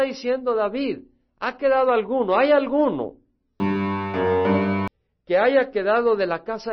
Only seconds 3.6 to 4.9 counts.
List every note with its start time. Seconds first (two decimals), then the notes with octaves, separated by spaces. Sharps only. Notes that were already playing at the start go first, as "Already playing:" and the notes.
Already playing: G2
4.14 F#2
4.45 G2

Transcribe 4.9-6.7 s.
que haya quedado de la casa